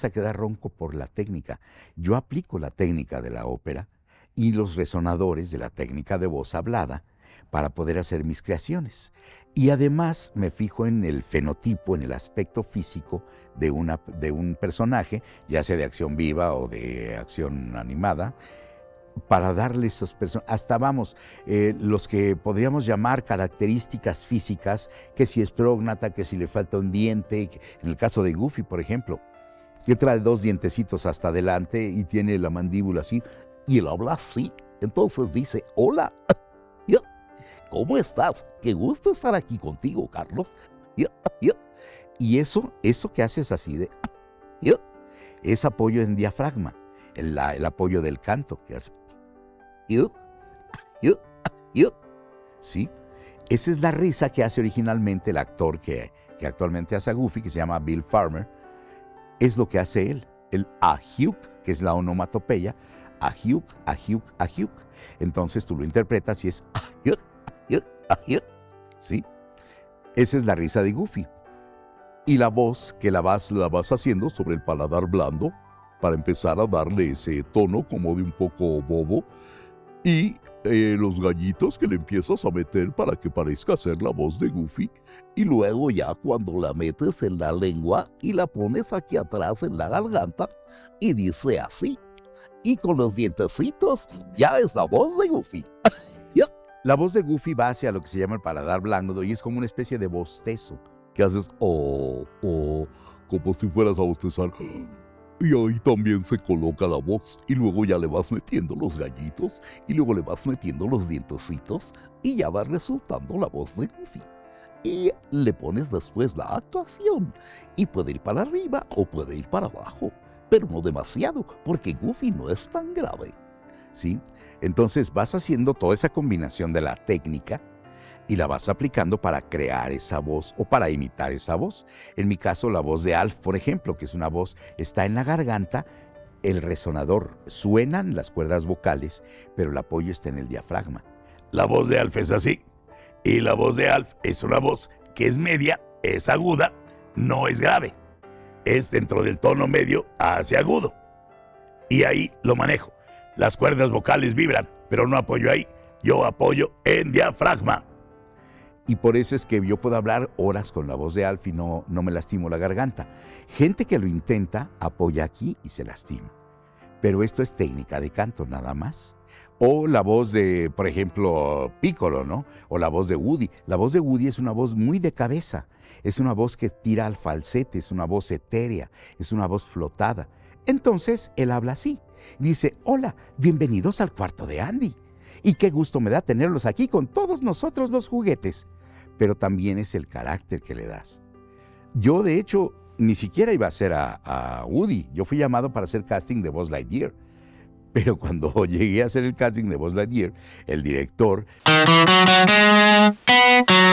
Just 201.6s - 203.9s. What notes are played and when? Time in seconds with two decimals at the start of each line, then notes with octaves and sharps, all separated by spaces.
201.68 D#3
201.88 E3
202.08 F#3
202.28 F#3
202.48 G#3
203.29 B3
203.70 F#3